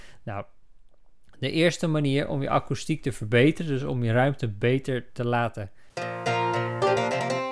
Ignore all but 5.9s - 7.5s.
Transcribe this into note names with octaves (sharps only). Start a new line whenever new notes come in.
A#2 F3
A#2 F3 F4 A#4
A#2 F3
A#2 F3 D4 G4
A#3 D4
C3 F3 C4
A#3
C4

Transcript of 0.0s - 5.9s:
Nou, de eerste manier om je akoestiek te verbeteren, dus om je ruimte beter te laten